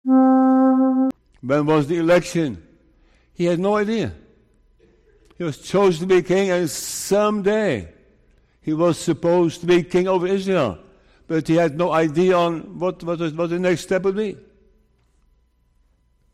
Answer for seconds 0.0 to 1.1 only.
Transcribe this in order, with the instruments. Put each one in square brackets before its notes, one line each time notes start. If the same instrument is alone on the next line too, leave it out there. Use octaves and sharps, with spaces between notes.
[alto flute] C4